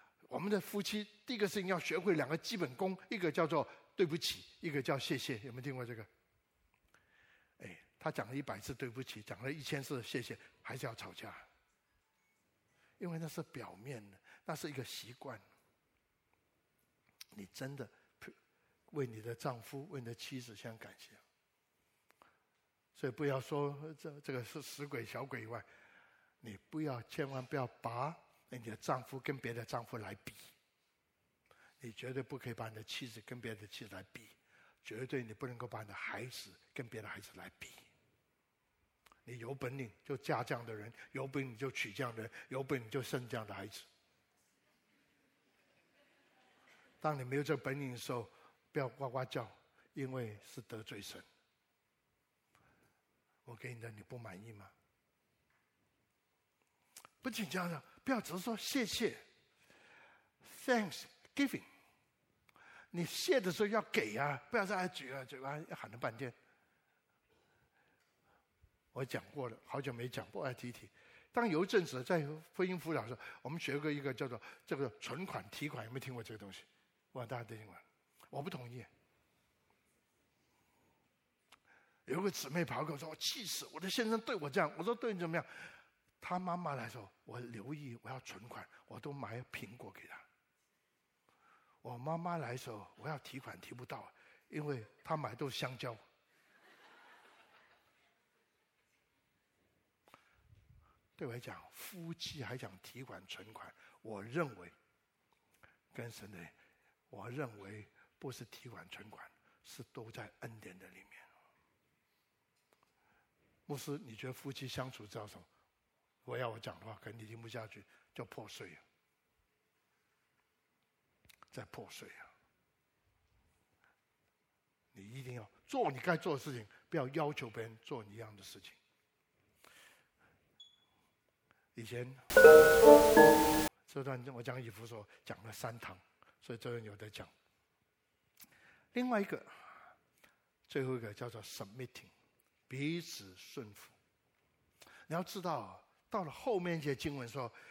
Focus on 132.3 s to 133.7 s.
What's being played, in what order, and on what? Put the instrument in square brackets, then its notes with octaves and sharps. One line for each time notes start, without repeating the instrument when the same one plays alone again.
[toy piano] C5
[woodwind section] D#3 [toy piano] A#4
[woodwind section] A3 D4
[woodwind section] D#3 [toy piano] D#4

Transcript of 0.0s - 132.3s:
我们的夫妻，第一个事情要学会两个基本功，一个叫做。对不起，一个叫谢谢，有没有听过这个？哎，他讲了一百次对不起，讲了一千次谢谢，还是要吵架，因为那是表面的，那是一个习惯。你真的为你的丈夫、为你的妻子相感谢，所以不要说这这个是死鬼、小鬼以外，你不要千万不要把你的丈夫跟别的丈夫来比。你绝对不可以把你的妻子跟别的妻子来比，绝对你不能够把你的孩子跟别的孩子来比。你有本领就嫁这样的人，有本领就娶这样的人，有本领就生这样的孩子。当你没有这个本领的时候，不要呱呱叫，因为是得罪神。我给你的你不满意吗？不仅这样，不要只是说谢谢，thanks。Giving，你谢的时候要给、啊，不要再嘴啊，嘴巴喊了半天。我讲过了，好久没讲，不爱提提。当有一阵子在婚姻辅导的时候，我们学过一个叫做这个存款提款，有没有听过这个东西？我大家听过？我不同意。有个姊妹跑过来说：“我气死，我的先生对我这样。”我说：“对你怎么样？”他妈妈来说：“我留意，我要存款，我都买苹果给他。”我妈妈来说，我要提款提不到，因为他买都是香蕉。对我来讲，夫妻还讲提款存款，我认为跟神的，我认为不是提款存款，是都在恩典的里面。牧师，你觉得夫妻相处叫什么？我要我讲的话，肯定听不下去，叫破碎啊。在破碎啊！你一定要做你该做的事情，不要要求别人做你一样的事情。以前